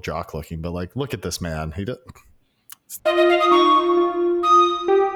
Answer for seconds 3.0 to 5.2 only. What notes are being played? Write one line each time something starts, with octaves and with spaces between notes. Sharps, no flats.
F4 D#5
D#5
F5
D#6
D#4 C#6
F4
D#6
G4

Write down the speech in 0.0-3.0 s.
jock looking, but like, look at this man. He does. It's